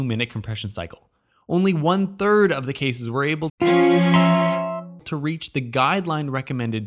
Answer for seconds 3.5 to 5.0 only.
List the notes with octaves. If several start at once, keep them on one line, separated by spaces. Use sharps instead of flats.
F3 C#4 F4
E5 A#5 C6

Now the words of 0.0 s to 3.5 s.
minute compression cycle only one third of the cases were able